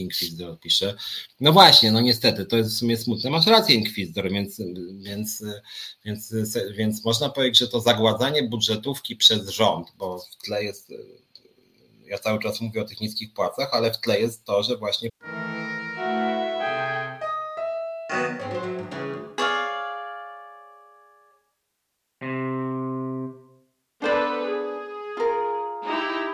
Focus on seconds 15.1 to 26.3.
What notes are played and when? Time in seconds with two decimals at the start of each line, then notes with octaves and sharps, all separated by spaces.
15.23 D#3 E3 A3 A#4
15.97 A3 E4 F#4 B4 E5
16.60 C3 G#4 A4 G5
17.21 D#5
17.57 E5
18.10 D#3 F#3 B3
18.40 G#2 C4 C#4
18.51 F#3 C5
18.63 F#3 E5
18.79 D#2 G#2
18.91 C#3 E3
19.13 D2
19.38 G#4 C#5 D5 F5
22.22 C3
24.02 B3 D4 A4 B4 C5 D5
24.44 G#4
25.17 F4 A#4
25.85 D#4 E4 G4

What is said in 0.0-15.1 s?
Inkwizytor pisze. No właśnie, no niestety, to jest w sumie smutne. Masz rację, Inkwizytor, więc, więc, więc, więc można powiedzieć, że to zagładzanie budżetówki przez rząd, bo w tle jest ja cały czas mówię o tych niskich płacach, ale w tle jest to, że właśnie